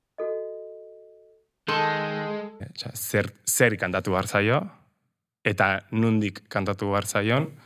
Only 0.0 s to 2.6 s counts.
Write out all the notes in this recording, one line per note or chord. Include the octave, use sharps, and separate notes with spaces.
F#4 A4 D#5
D#3 G#3 A4 C6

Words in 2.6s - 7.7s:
zer, zer kantatu behar zaio, eta nundik kantatu behar zaion,